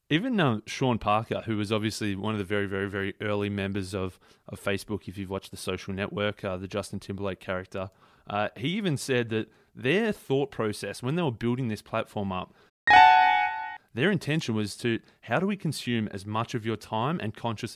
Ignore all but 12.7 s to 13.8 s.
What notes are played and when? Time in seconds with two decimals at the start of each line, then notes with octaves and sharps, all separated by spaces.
12.87 A#6
12.90 G#5
12.93 F#5
12.96 A5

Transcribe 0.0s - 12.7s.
Even uh, Sean Parker, who was obviously one of the very, very, very early members of, of Facebook, if you've watched The Social Network, uh, the Justin Timberlake character, uh, he even said that their thought process when they were building this platform up,